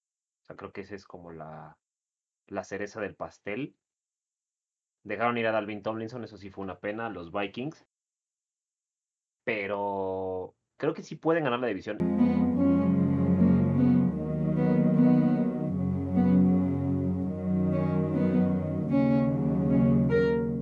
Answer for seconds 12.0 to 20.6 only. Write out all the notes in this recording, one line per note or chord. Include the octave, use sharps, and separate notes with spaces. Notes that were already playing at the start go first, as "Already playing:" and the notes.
Already playing: F2 F3 G#3
B3
F#2 C#3 F3 G#3 C#4
A#3
B3
D#2 D#3 F#3
B3
B3
F#2 C#3 F#3
B3
F#2 D#3 F#3
C#4
B3
D#2 C#3 F#3 C#4
C#4
A#4